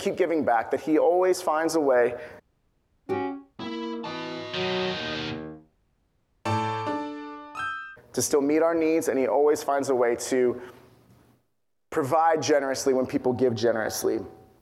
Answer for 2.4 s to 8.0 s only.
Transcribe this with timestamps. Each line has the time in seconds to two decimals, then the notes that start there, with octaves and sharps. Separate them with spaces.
3.09 C#4 F#4 G4
3.60 A#3 E4
4.04 E3 D#5 A5
4.54 B2 D#3 F#3
4.97 D#2
6.45 A2 A4 D5 A5
6.87 D4
7.55 D#6 E6 G6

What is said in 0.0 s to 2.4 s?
keep giving back, that he always finds a way